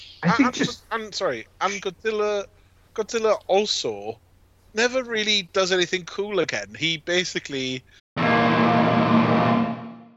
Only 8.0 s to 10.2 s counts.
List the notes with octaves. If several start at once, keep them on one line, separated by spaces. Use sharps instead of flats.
E2 A#2